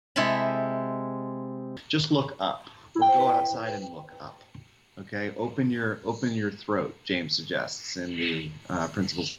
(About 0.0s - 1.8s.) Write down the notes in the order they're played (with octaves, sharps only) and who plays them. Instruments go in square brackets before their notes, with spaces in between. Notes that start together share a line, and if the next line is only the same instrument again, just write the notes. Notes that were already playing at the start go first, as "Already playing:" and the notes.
[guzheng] C3 G#3 E4 A4 A5 B5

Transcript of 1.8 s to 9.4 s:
just look up, or go outside and look up. Okay, open your open your throat. James suggests in the uh, Principles